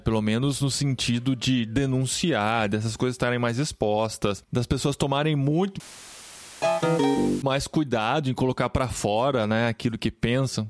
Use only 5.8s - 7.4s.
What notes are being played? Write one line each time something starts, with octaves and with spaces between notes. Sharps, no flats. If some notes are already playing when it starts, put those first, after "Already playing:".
F3 E5 G#5
D#3 E3
C#3 A#4 G5
G1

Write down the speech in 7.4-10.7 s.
mais cuidado em colocar colocar para fora, né, aquilo que pensam.